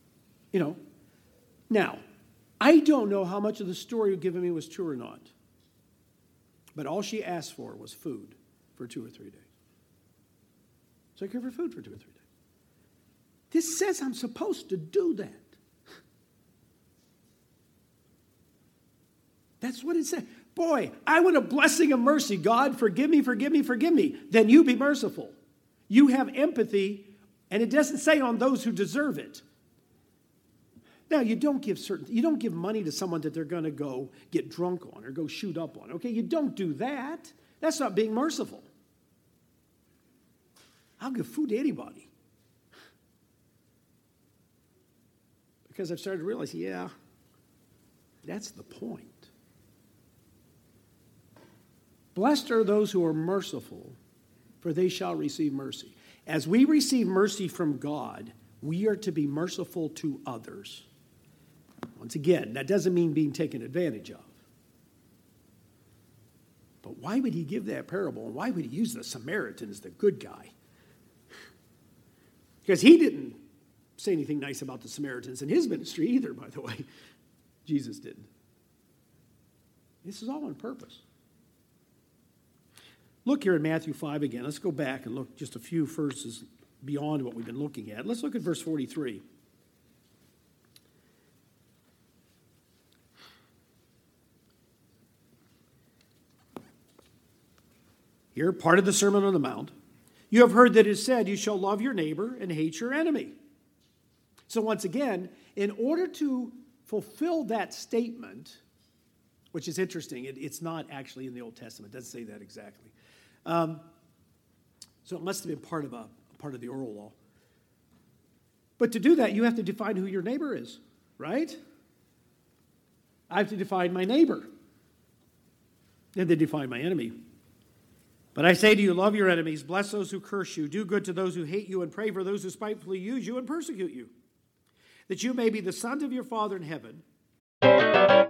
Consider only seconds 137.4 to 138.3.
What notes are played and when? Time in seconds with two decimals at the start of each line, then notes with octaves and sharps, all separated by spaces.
137.62 G3 C4 C#4 C5
137.78 A3 D#4 F#4
137.94 F#3 G3 B3 E5
138.08 G3 C#4 E4 A#4